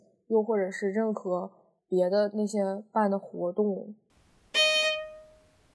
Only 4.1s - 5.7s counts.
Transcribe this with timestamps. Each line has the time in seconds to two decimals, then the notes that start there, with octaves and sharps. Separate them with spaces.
4.54 D#5